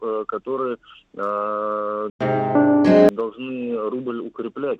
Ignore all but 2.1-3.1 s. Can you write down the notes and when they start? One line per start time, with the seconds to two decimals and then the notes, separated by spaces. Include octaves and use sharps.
2.20 G#2 C3
2.55 D4
2.84 F#3 G#3 C4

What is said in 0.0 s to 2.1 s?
э, которые э,